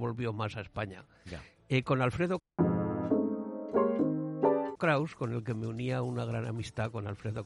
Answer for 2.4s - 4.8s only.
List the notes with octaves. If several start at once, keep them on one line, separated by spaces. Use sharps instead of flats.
F2 G#2 B2
G#3 A3 C4 C#4 D#4
G#3 A#3 G4 C#5 C6
D#3 C4
C#4 G4 G#4 B4 D5 A5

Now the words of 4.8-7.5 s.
Kraus, con el que me unía una gran amistad con Alfredo